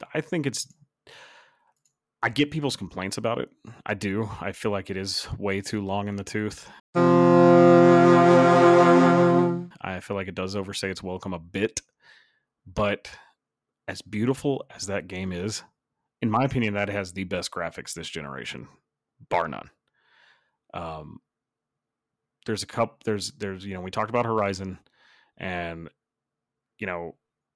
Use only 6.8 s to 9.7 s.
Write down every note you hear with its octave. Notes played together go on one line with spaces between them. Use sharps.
C3 F3